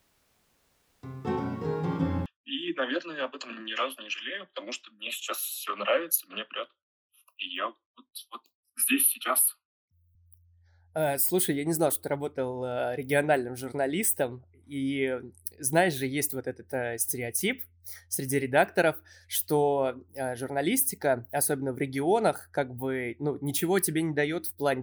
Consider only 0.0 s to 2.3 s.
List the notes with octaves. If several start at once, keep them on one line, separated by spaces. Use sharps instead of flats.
C3
A3 C4 C#4 F#4 A4
B2 C#4
D#3 G#4 A#4
A#2 D#3 F3 C#4 G4
F2 A#2 C4 C#4 D#4